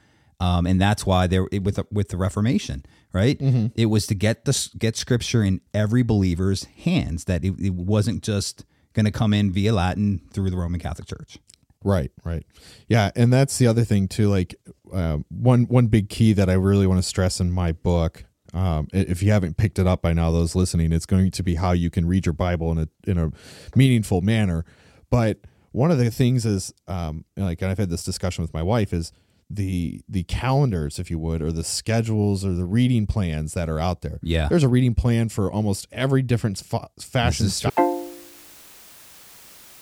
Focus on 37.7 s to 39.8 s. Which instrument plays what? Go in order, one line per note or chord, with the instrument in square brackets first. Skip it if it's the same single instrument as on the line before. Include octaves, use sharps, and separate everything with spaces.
[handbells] D4 F4 C5 F5 A5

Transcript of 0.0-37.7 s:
Um, and that's why there it, with the, with the Reformation, right? It was to get the get scripture in every believer's hands. That it, it wasn't just going to come in via Latin through the Roman Catholic Church. Right, right. Yeah, and that's the other thing too. Like uh, one one big key that I really want to stress in my book. Um, if you haven't picked it up by now, those listening, it's going to be how you can read your Bible in a in a meaningful manner. But one of the things is, um, like, and I've had this discussion with my wife, is the the calendars, if you would, or the schedules or the reading plans that are out there. Yeah. there's a reading plan for almost every different fa- fashion is true.